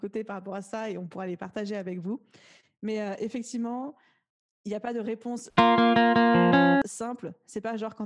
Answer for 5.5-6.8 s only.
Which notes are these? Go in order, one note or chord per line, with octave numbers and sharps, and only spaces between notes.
A#3 F4
A#3
A#3
A#3
F3
C#4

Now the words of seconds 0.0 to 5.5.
côté par rapport à ça et on pourra les partager avec vous. Mais euh, effectivement, il n'y a pas de réponse